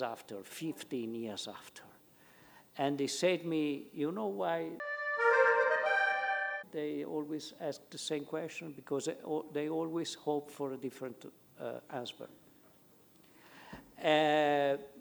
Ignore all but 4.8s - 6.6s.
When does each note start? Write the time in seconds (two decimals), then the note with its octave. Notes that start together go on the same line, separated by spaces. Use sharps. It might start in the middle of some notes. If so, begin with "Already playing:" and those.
Already playing: D5
5.19 A#4
5.31 C5
5.44 A#4
5.58 C5 D5
5.70 D#5
5.84 G5